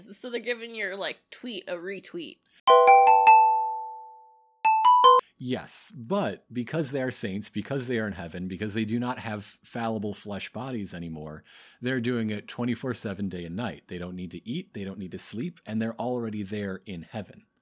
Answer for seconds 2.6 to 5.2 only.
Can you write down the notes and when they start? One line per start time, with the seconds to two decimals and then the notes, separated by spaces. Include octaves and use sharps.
2.67 B4 E5 G5 C6
2.87 G5
3.07 A5
3.27 A5
4.65 A5
4.85 B5
5.04 B4 C6